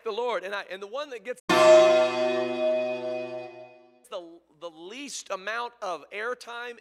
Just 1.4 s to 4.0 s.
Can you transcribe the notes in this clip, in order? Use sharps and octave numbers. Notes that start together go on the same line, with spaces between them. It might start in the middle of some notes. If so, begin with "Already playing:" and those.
B2 F4